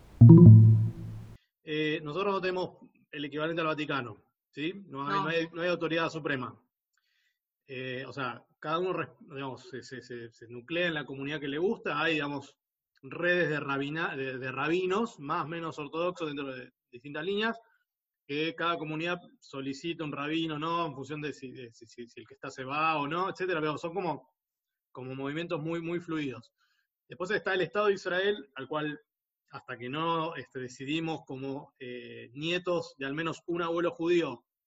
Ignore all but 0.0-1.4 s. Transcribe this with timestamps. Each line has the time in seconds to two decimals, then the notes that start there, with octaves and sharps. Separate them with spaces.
0.21 A#2
0.29 E3
0.38 F3
0.46 A2